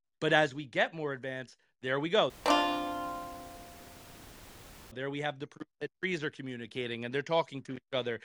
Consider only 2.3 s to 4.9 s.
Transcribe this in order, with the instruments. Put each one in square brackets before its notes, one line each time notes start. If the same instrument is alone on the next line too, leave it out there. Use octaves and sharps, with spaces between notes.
[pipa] C4 D4 F4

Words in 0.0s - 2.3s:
But as we get more advanced, there we go.